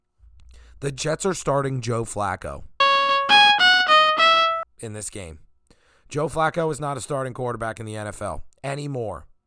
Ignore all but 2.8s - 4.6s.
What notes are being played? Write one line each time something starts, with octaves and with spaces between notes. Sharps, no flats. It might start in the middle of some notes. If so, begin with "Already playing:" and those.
Already playing: C#5
G#5
F#5
D#5
E5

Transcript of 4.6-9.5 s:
in this game. Joe Flacco is not a starting quarterback in the NFL anymore.